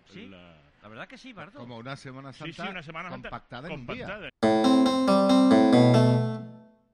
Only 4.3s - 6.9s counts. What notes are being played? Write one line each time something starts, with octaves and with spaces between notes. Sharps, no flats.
A2
C4
C4
G3
C4
A2
B2
A3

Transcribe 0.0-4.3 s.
Sí, la... la verdad que sí, Barto. Como una Semana Sí, Santa sí, una Semana Santa compactada, en, un compactada día,